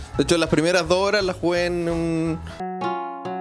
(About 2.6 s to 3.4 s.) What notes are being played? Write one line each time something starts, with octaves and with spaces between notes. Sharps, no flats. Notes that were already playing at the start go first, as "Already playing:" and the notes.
Already playing: F#3
C#4 F4
F#3